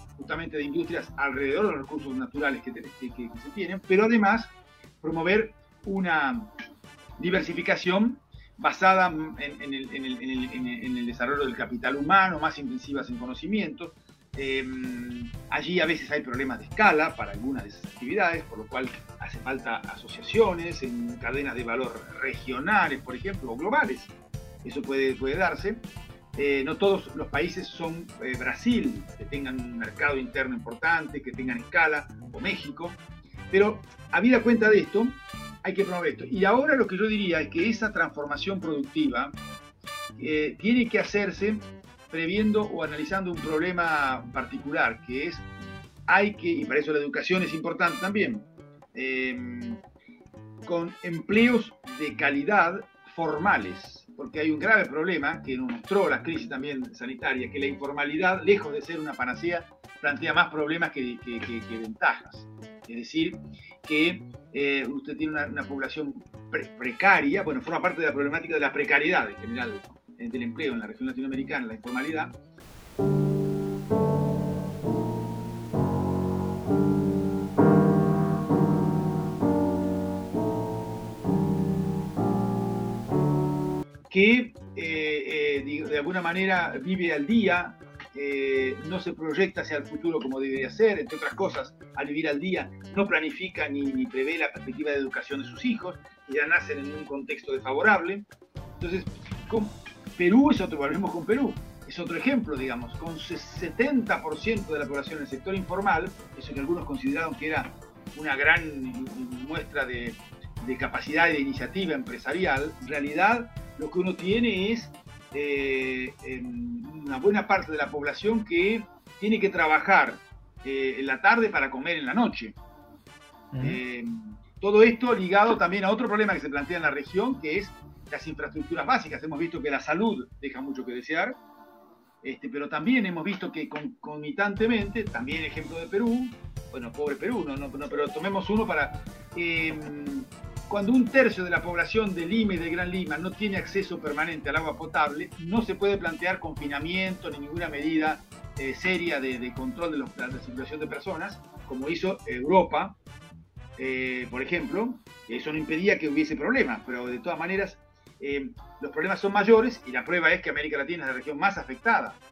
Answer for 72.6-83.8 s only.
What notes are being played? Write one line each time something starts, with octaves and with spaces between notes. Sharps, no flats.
D2 D3 G3
G1 F#2 D3 A3 D4
A#1 A#2 A3 D#4
F#1 F#2 F#3
F#2 D3 G3
A1 G2 D#3 G3 A#3
A1 G2 D#3 F#3 A#3
F#2 F#3 A#3 D4
A#1 A2 A3 D#4
F#2 D#3 G3
A#1 A#2 G3
D2 D3 F#3 A3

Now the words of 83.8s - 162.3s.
que eh, eh, de, alguna manera vive al día, eh, no se proyecta hacia el futuro como debería ser, entre otras cosas, al vivir al día no planifica ni, prevé la perspectiva de educación de sus hijos, que ya nacen en un contexto desfavorable. Entonces, Perú es otro, volvemos con Perú, es otro ejemplo, digamos, con 70% de la población en el sector informal, eso que algunos consideraron que era una gran muestra de, de capacidad y de iniciativa empresarial, en realidad lo que uno tiene es eh, una buena parte de la población que tiene que trabajar eh, en la tarde para comer en la noche. Eh, todo esto ligado también a otro problema que se plantea en la región, que es las infraestructuras básicas. Hemos visto que la salud deja mucho que desear, este, pero también hemos visto que concomitantemente, también ejemplo de Perú, bueno, pobre Perú, no, no, pero tomemos uno para cuando un tercio de la población de Lima y de Gran Lima no tiene acceso permanente al agua potable, no se puede plantear confinamiento ni ninguna medida eh, seria de, control de, la circulación de personas, como hizo Europa, eh, por ejemplo. Eso no impedía que hubiese problemas, pero de todas maneras eh, los problemas son mayores y la prueba es que América Latina es la región más afectada